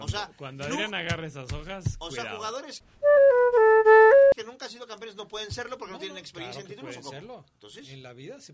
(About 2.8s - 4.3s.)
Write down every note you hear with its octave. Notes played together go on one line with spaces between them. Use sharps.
D5
C#5
B4
B4
A4
A4
C#5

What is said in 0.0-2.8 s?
O sea, cuando no- Adrián agarre esas hojas, O sea, jugadores